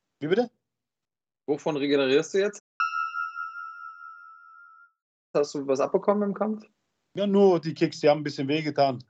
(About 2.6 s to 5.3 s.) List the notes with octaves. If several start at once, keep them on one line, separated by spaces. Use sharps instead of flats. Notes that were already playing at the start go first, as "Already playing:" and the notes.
E6 F6